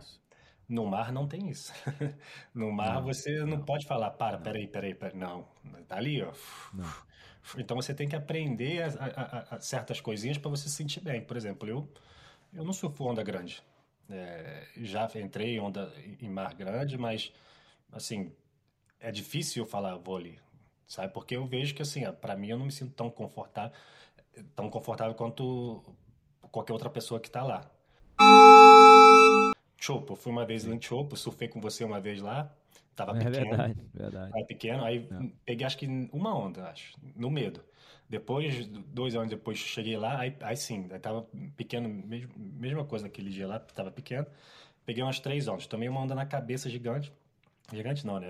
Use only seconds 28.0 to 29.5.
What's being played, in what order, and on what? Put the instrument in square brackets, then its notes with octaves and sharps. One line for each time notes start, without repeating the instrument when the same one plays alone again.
[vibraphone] G#3 C4 A4 [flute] G#5 [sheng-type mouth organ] D6 E6